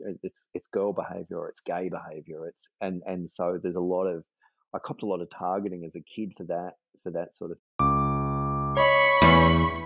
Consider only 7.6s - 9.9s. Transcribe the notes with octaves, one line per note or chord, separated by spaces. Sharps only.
C#2 D6
C#5 D#5 B5 C#6
E2